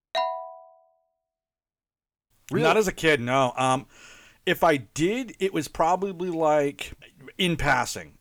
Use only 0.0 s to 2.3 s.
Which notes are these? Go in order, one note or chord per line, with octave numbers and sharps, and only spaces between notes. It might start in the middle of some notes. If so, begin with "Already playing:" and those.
E5 F#5 B5